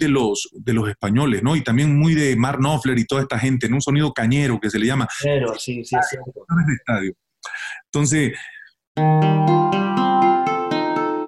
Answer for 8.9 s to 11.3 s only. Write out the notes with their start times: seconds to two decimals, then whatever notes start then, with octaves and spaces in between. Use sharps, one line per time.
8.97 D#3
9.22 G3
9.47 F4
9.72 G3
9.97 C4
10.22 F4
10.46 A4
10.71 D#4
10.96 A4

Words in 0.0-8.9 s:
de los, de los españoles, ¿no? Y también muy de Mark Knopfler y toda esta gente, ¿no? Un sonido cañero que se le llama. Cañero, sí, sí, sí. estadio. Entonces,